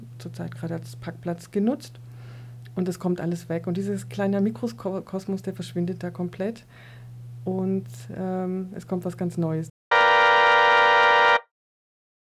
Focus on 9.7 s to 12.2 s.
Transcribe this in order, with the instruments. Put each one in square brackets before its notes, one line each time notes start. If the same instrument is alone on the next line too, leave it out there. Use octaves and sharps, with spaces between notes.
[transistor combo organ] A#4 B4 D5 F5 G5 A#5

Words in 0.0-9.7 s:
zurzeit gerade als Parkplatz genutzt. Und es kommt alles weg. Und dieses kleine Mikrokosmos, der verschwindet da komplett. Und ähm, es kommt was ganz Neues